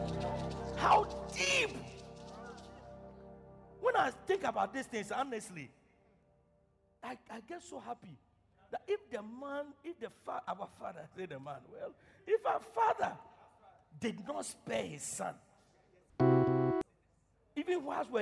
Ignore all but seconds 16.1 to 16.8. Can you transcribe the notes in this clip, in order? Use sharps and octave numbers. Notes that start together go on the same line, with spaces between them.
C3 E4 F#4
C3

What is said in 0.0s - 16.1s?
How deep. When I think about these things, honestly, I, I get so happy that if the man, if the fa- our father, say the man, well, if our father did not spare his son,